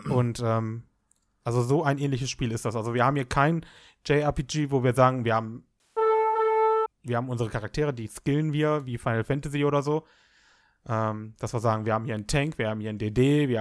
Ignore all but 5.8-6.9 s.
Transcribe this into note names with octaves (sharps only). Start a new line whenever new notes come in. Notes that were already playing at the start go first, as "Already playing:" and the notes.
A4
A4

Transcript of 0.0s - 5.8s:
Und ähm, also so ein ähnliches Spiel ist das. Also wir haben hier kein JRPG, wo wir sagen, wir haben,